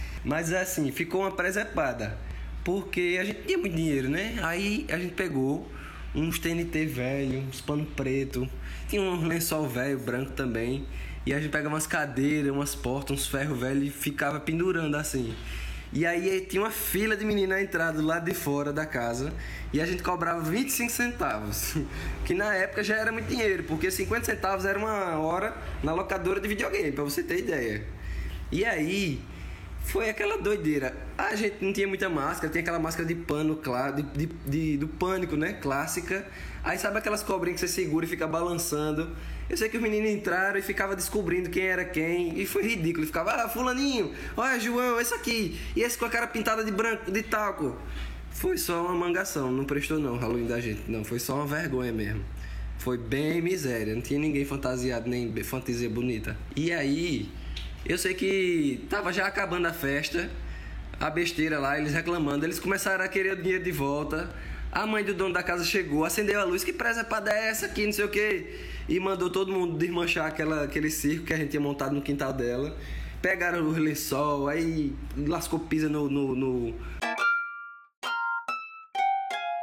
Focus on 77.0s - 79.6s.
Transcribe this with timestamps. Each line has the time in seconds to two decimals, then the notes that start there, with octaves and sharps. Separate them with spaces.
77.02 A#3 E4 A5
77.18 D6 E6 F6
78.03 A#5 C6 E6 F6
78.48 E6
78.95 F#5 G5
79.31 F5 G#5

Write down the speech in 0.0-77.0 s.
Mas assim, ficou uma presepada, porque a gente tinha muito dinheiro, né? Aí a gente pegou uns TNT velho, uns pano preto, tinha um lençol velho, branco também. E a gente pegava umas cadeiras, umas portas, uns ferros velhos e ficava pendurando assim. E aí tinha uma fila de menina na entrada de fora da casa e a gente cobrava 25 centavos, que na época já era muito dinheiro, porque 50 centavos era uma hora na locadora de videogame, para você ter ideia. E aí foi aquela doideira. A gente não tinha muita máscara, tinha aquela máscara de pano, claro, de, de, de, do pânico, né? Clássica. Aí sabe aquelas cobrinhas que você segura e fica balançando. Eu sei que os meninos entraram e ficava descobrindo quem era quem. E foi ridículo. Ficava, ah, fulaninho, olha João, esse aqui. E esse com a cara pintada de branco, de talco. Foi só uma mangação, não prestou não Halloween da gente. Não, foi só uma vergonha mesmo. Foi bem miséria, não tinha ninguém fantasiado, nem fantasia bonita. E aí, eu sei que tava já acabando a festa, a besteira lá, eles reclamando. Eles começaram a querer o dinheiro de volta. A mãe do dono da casa chegou, acendeu a luz, que presa para essa aqui, não sei o que. E mandou todo mundo desmanchar aquela, aquele circo que a gente tinha montado no quintal dela. Pegaram o lençol, aí lascou pisa no, no, no,